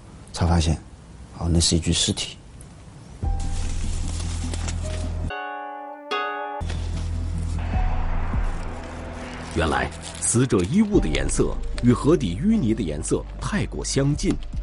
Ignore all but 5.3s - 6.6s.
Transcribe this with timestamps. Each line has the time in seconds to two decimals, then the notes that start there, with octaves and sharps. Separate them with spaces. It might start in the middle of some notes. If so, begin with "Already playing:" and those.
Already playing: D4 G#4 C#5 F#5
6.11 G#4 C#5 F#5